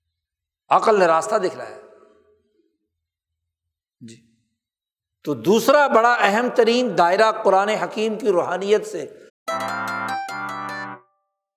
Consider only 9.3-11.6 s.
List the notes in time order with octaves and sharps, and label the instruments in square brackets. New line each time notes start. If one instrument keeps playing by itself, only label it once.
[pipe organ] A2 G3 C4 [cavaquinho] E5
[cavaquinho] E5
F5
F5
G5
[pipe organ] B2 G3 D4 [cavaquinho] F5
[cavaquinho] E5
D5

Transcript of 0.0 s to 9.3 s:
عقل نے راستہ دکھ رہا ہے جی تو دوسرا بڑا اہم ترین دائرہ قرآن حکیم کی روحانیت سے